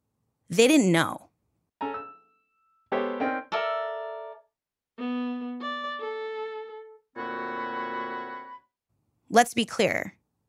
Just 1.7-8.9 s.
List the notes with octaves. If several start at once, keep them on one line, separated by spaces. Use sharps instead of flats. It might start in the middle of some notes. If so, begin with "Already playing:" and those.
C#4 A4 G#5 A#5
E6
G#3 B3 G4 A4 C5 C#5
C4 C#4 D#4 A#4 D5 G5
A4 A#4 D5 E5
B3
D5
A4
D2 A#2 C4 F#4 C#5 B5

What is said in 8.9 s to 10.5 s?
Let's be clear.